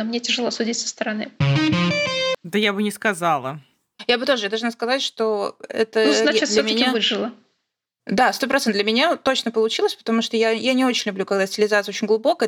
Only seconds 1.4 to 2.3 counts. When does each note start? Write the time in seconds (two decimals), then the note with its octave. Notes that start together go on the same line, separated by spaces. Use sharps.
1.41 C#3
1.56 D#4
1.73 F3
1.91 D5
2.07 C5